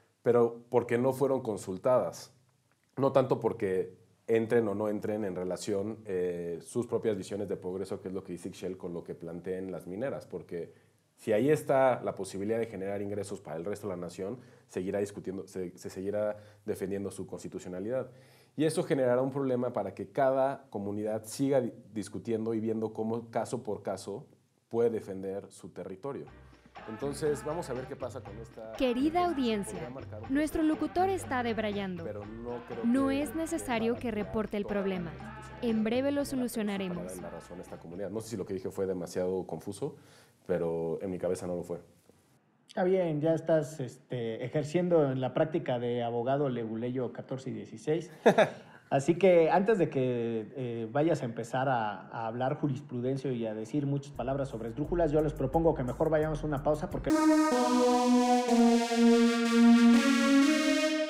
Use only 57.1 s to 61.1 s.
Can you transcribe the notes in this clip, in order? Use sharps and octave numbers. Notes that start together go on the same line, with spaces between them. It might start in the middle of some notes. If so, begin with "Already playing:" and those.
Already playing: D#4
B3
A#3
A#3
C#4
D#4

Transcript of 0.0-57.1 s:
pero porque no fueron consultadas. No tanto porque entren o no entren en relación eh, sus propias visiones de progreso, que es lo que dice Shell con lo que planteen las mineras, porque si ahí está la posibilidad de generar ingresos para el resto de la nación, seguirá discutiendo, se, se, seguirá defendiendo su constitucionalidad. Y eso generará un problema para que cada comunidad siga discutiendo y viendo cómo caso por caso puede defender su territorio. Entonces, vamos a ver qué pasa con esta... Querida audiencia, nuestro locutor está debrayando. Pero no, creo No que es necesario que reporte el problema. En breve lo solucionaremos. La razón esta comunidad. No sé si lo que dije fue demasiado confuso, pero en mi cabeza no lo fue. Está bien, ya estás este, ejerciendo en la práctica de abogado leguleyo 14 y 16. Así que antes de que eh, vayas a empezar a, a hablar jurisprudencia y a decir muchas palabras sobre esdrújulas, yo les propongo que mejor vayamos a una pausa porque